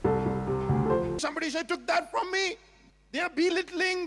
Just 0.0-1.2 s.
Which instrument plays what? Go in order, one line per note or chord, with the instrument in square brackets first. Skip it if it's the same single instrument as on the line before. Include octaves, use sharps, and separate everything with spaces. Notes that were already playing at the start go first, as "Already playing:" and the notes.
[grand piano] C2 A4
C2
C3
D2
A4
F3 C5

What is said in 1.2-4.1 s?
Somebody said, took that from me. They are belittling